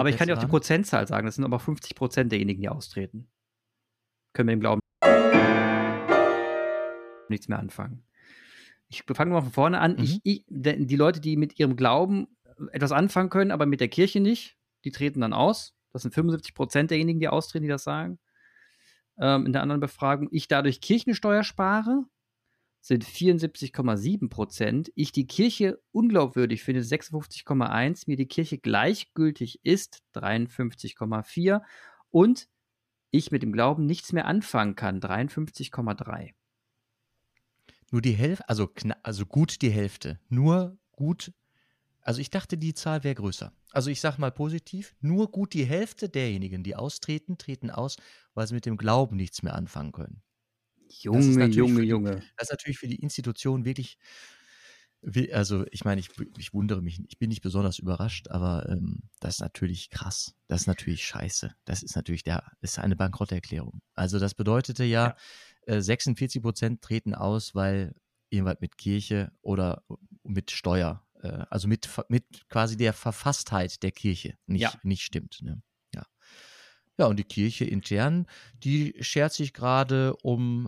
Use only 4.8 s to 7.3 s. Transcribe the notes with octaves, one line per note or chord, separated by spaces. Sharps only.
A3 A#3 C#5 D#5 E5
G#1 A2 G5 D7
F4 G4 A#4 D5 D#5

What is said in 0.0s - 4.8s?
Aber ich kann dir auch die Prozentzahl sagen. Das sind aber 50 Prozent derjenigen, die austreten. Können mit dem Glauben